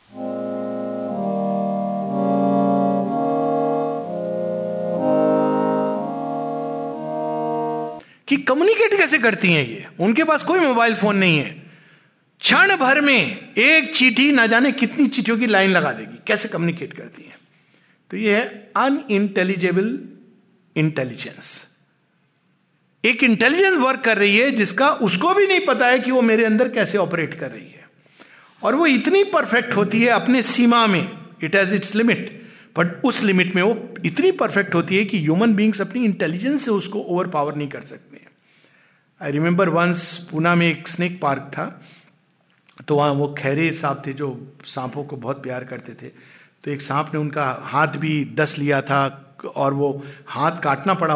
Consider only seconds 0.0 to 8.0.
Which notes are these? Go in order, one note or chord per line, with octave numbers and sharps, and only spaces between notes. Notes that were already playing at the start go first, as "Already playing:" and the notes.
A#2 G#3 C4
D#3 G3 A#3
C#3 G3 A#3 C#4
D#3 A#3 C#4
A#2 F3 G#3
D#3 G#3 C4 D#4
D#3 A#3 C#4
D#3 A#3 D#4